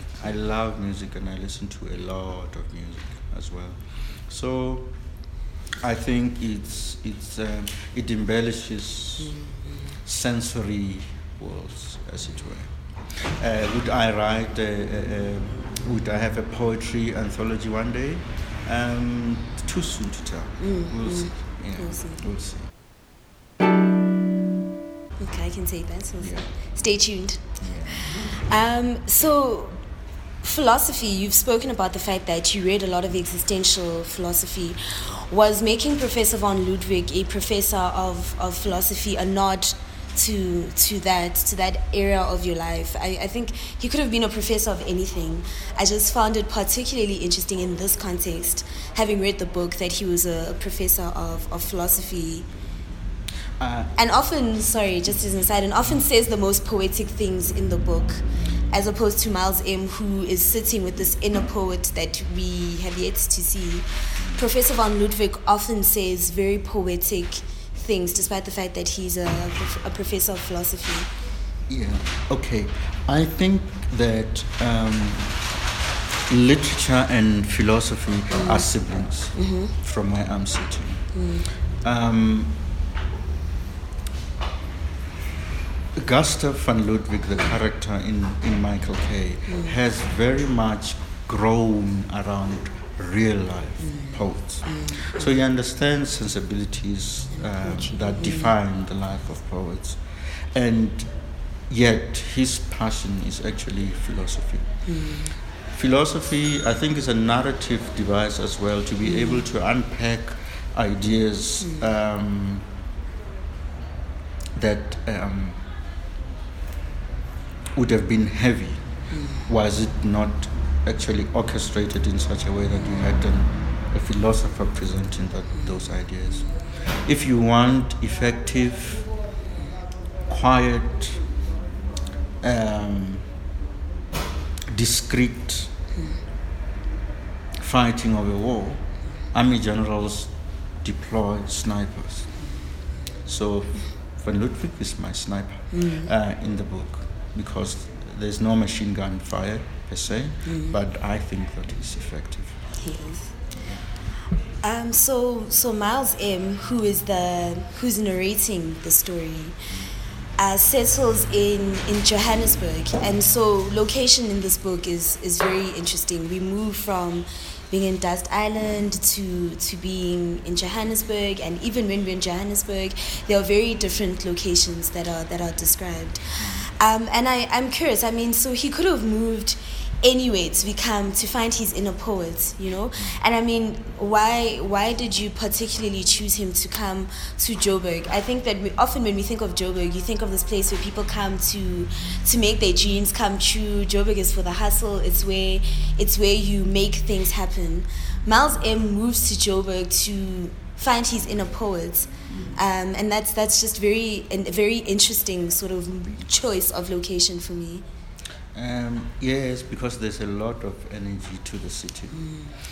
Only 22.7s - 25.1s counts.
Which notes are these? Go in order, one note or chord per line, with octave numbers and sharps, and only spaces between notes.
F#3 D4 E4 G4 A4 A5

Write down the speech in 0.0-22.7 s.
I love music and I listen to a lot of music as well. So I think it's it's um, it embellishes sensory worlds, as it were. Uh, would I write? A, a, a, would I have a poetry anthology one day? Um, too soon to tell. we'll see. Yeah, We'll see. We'll see.